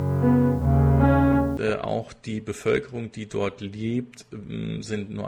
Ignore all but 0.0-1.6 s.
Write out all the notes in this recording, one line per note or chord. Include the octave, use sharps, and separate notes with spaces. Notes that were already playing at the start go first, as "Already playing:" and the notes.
Already playing: F#2 C#3
B3
D#2 C#3
C#4